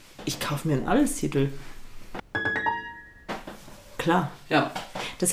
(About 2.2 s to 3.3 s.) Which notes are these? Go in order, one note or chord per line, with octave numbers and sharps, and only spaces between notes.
G#6
G#6
A#6
A#5